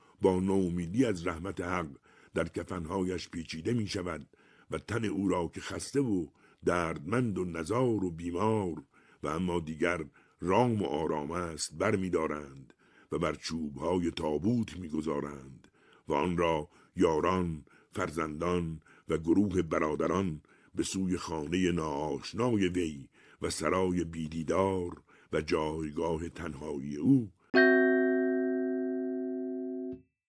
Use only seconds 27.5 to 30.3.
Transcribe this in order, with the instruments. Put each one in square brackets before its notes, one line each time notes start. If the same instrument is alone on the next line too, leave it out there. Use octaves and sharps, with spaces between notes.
[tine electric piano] C4 F#4 E5 G6 A#6